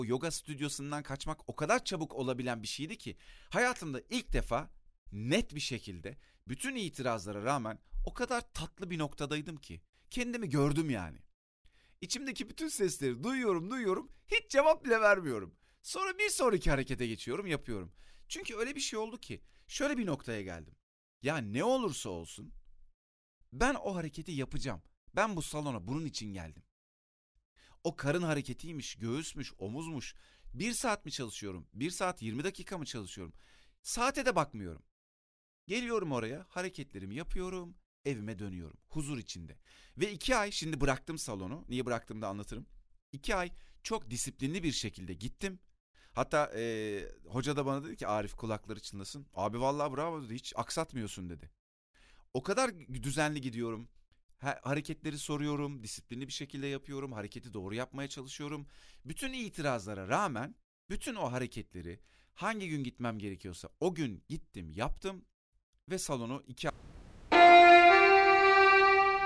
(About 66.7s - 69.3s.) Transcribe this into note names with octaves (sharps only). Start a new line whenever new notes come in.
F4
G4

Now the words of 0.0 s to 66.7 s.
yoga stüdyosundan kaçmak o kadar çabuk olabilen bir şeydi ki hayatımda ilk defa net bir şekilde bütün itirazlara rağmen o kadar tatlı bir noktadaydım ki kendimi gördüm yani. İçimdeki bütün sesleri duyuyorum duyuyorum hiç cevap bile vermiyorum. Sonra bir sonraki harekete geçiyorum yapıyorum. Çünkü öyle bir şey oldu ki şöyle bir noktaya geldim. Ya ne olursa olsun ben o hareketi yapacağım. Ben bu salona bunun için geldim. O karın hareketiymiş, göğüsmüş, omuzmuş. Bir saat mi çalışıyorum? Bir saat yirmi dakika mı çalışıyorum? Saate de bakmıyorum. Geliyorum oraya, hareketlerimi yapıyorum evime dönüyorum. Huzur içinde. Ve iki ay şimdi bıraktım salonu. Niye bıraktım da anlatırım. İki ay çok disiplinli bir şekilde gittim. Hatta e, hoca da bana dedi ki Arif kulakları çınlasın. Abi vallahi bravo dedi hiç aksatmıyorsun dedi. O kadar düzenli gidiyorum. Ha, hareketleri soruyorum, disiplinli bir şekilde yapıyorum, hareketi doğru yapmaya çalışıyorum. Bütün itirazlara rağmen bütün o hareketleri hangi gün gitmem gerekiyorsa o gün gittim, yaptım ve salonu iki